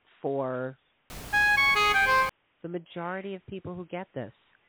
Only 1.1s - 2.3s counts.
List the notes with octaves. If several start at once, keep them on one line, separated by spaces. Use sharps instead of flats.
G#5
C#6
G#4
G5
C5